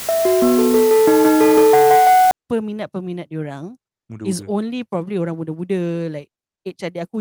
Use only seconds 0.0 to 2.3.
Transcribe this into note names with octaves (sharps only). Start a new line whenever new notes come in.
E5
F#4
B3
A4
A4
A4
D#4
D#4
A4
A4
F#5
F#5
F#5